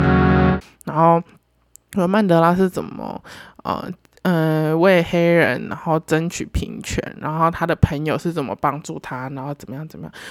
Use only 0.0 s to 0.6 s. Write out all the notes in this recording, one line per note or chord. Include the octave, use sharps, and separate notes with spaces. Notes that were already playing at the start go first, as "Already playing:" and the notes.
Already playing: D#2 C#3 F#3